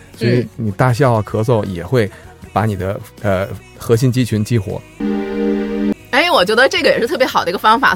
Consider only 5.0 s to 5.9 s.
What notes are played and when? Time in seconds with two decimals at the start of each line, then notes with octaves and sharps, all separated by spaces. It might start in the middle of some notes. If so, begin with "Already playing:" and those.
Already playing: G#3 D4 G4 A#4